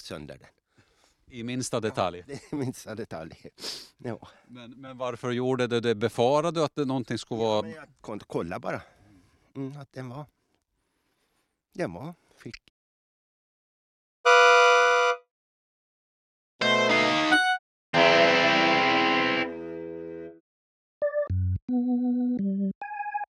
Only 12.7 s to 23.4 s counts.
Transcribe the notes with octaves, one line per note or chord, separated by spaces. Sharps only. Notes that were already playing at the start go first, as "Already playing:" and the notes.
B4 F5 D6 D#6 F#6
B2 A3 C5
D#4 F5
F#5
E2 C4 E4
D5
F#2
B3
G3
G#5